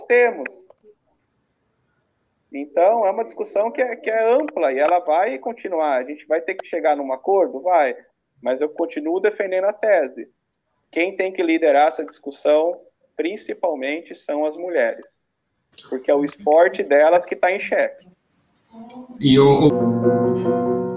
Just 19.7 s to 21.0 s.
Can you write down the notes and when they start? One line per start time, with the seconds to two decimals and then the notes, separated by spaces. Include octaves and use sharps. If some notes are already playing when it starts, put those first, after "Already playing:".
Already playing: A#2 F#3 B3 F4
19.80 A#2
20.02 F#3 B3 F4
20.24 F#3
20.45 B3 F4
20.66 F#3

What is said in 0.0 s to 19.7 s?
temos. Então, é uma discussão que é, que é ampla e ela vai continuar. A gente vai ter que chegar num acordo? Vai. Mas eu continuo defendendo a tese. Quem tem que liderar essa discussão, principalmente, são as mulheres porque é o esporte delas que está em xeque. E o, o,